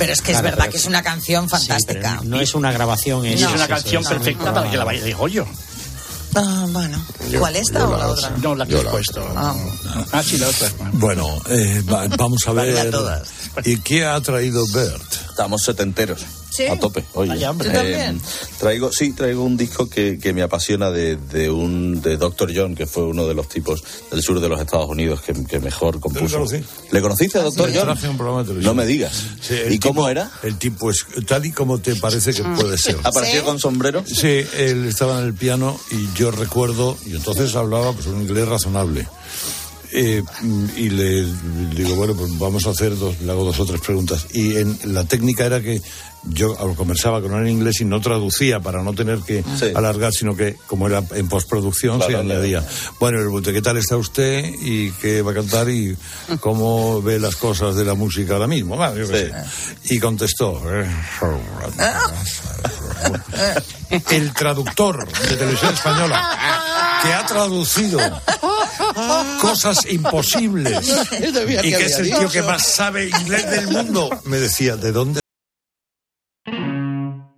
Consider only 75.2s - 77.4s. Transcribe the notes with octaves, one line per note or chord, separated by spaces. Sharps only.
A3
A#3
F3
C#3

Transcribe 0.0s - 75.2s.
Pero es que Claro, es verdad pero- que es una canción fantástica. No es una grabación. Y es eso, una eso, canción es perfecta para que la vaya de Goyo. Ah, bueno. ¿Cuál esta yo o la la otra. otra? No, la que Yo he la puesto. Ah. Ah, sí, la otra. Bueno, eh, va- vamos a ver. ¿Y qué ha traído Bert? Estamos setenteros. ¿Sí? A tope. Oye, Vaya, hombre. ¿Tú también? traigo, sí, traigo un disco que, que me apasiona de, de un de Dr. John, que fue uno de los tipos del sur de los Estados Unidos que, que mejor compuso. conocí. ¿Le conociste a Dr. John? traje un programa de televisión. No me digas. Sí, ¿Y cómo era? El tipo es tal y como te parece que puede ser. ¿Apareció ¿Sí? con sombrero? Sí, él estaba en el piano y yo recuerdo, y entonces hablaba pues un inglés razonable. Eh, y le digo, bueno, pues vamos a hacer dos, le hago dos o tres preguntas. Y en, la técnica era que yo conversaba con él en inglés y no traducía para no tener que Sí. alargar, sino que como era en postproducción se Claro, añadía. claro. Bueno, el pregunté, ¿qué tal está usted? ¿Y qué va a cantar? ¿Y cómo ve las cosas de la música ahora mismo? Bueno, yo qué sé. Y contestó. el traductor de televisión española que ha traducido cosas imposibles y que es el tío que más sabe inglés del mundo me decía ¿de dónde